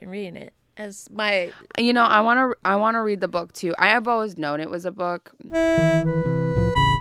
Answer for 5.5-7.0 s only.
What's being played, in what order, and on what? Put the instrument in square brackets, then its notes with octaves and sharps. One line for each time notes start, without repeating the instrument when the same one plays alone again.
[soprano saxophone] E4
[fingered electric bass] D#3 E3
[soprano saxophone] B4
[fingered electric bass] C3 E3
C2 A2 F3
[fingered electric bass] D1 A1 C#3 [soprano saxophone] B5